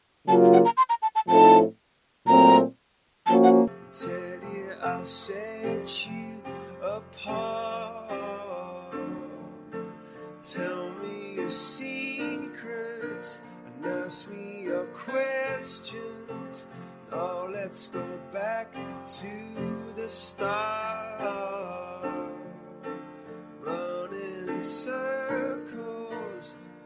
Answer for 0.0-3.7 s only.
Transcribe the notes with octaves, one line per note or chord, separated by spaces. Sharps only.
C#3 F#3 A#3 F4 A5
F#5
A#5
C6
A#5
A5
A5
A2 F3 C4 D#4 A4 A5
A#2 F#3 A3 C4 A#5
F3 A#3 C#4 F#4 A5
F#5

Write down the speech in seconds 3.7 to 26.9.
tell you I'll set you apart. Tell me your secrets and ask me your questions. Now let's go back to the start. Running in circles,